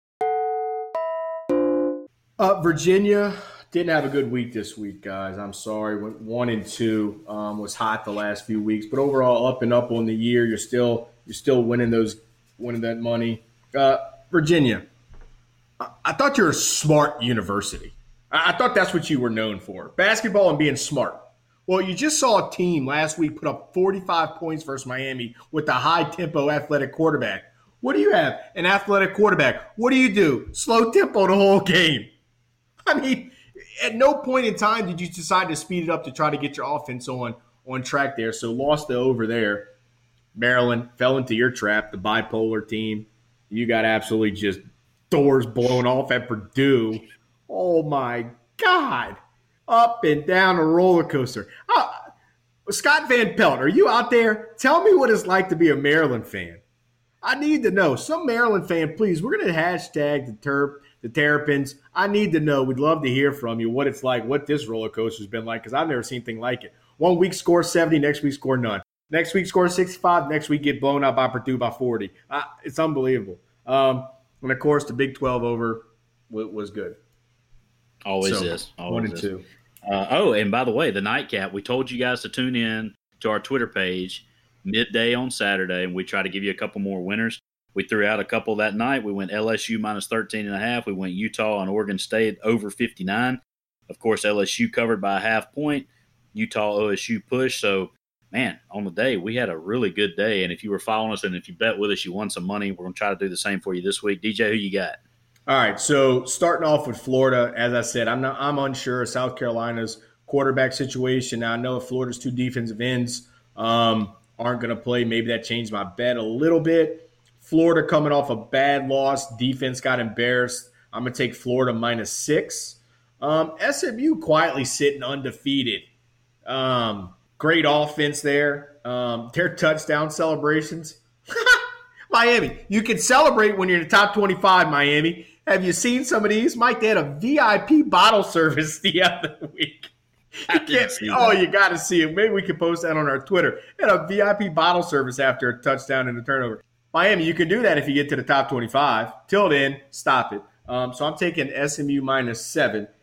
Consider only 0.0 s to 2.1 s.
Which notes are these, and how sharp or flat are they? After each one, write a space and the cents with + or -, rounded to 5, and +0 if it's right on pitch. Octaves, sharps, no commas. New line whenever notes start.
A4 +0 F#5 +0
E5 -25 B5 +0
D4 +0 F4 +15 C5 -15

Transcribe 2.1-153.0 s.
Uh, Virginia didn't have a good week this week, guys. I'm sorry. Went one and two. Um, was hot the last few weeks, but overall up and up on the year. You're still you're still winning those winning that money. Uh, Virginia, I thought you're a smart university. I thought that's what you were known for basketball and being smart. Well, you just saw a team last week put up 45 points versus Miami with a high tempo athletic quarterback. What do you have? An athletic quarterback. What do you do? Slow tempo the whole game. I mean, at no point in time did you decide to speed it up to try to get your offense on on track there. So lost the over there. Maryland fell into your trap, the bipolar team. You got absolutely just doors blown off at Purdue. Oh my God. up and down a roller coaster. Uh, Scott Van Pelt, are you out there? Tell me what it's like to be a Maryland fan. I need to know. Some Maryland fan, please. We're going to hashtag the Terp, the Terrapins. I need to know. We'd love to hear from you what it's like, what this roller coaster's been like, because I've never seen anything like it. One week score 70, next week score none. Next week score 65, next week get blown out by Purdue by 40. Uh, it's unbelievable. Um, and of course, the Big 12 over was good. Always so, is. Always one and is. two. Uh, oh, and by the way, the nightcap, we told you guys to tune in to our Twitter page midday on Saturday, and we try to give you a couple more winners. We threw out a couple that night. We went LSU minus 13 and a half. We went Utah and Oregon State over 59. Of course, LSU covered by a half point. Utah OSU push. So, man, on the day, we had a really good day. And if you were following us and if you bet with us, you won some money. We're going to try to do the same for you this week. DJ, who you got? All right. So, starting off with Florida, as I said, I'm not, I'm unsure of South Carolina's quarterback situation. Now, I know if Florida's two defensive ends um, aren't going to play, maybe that changed my bet a little bit. Florida coming off a bad loss, defense got embarrassed. I'm going to take Florida minus six. Um, SMU quietly sitting undefeated. Um, great offense there. Um, their touchdown celebrations. Miami, you can celebrate when you're in the top 25, Miami. Have you seen some of these? Mike, they had a VIP bottle service the other week. You oh, you got to see it. Maybe we could post that on our Twitter. And a VIP bottle service after a touchdown and a turnover. Miami, you can do that if you get to the top 25. Till then, stop it. Um, so I'm taking SMU minus seven.